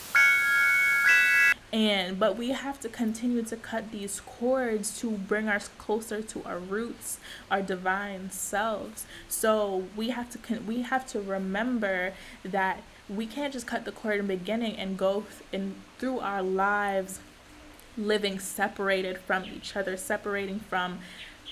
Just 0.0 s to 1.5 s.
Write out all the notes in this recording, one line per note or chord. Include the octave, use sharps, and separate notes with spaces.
F6 F#6 G#6 C#7
F#6 G#6 B6 E7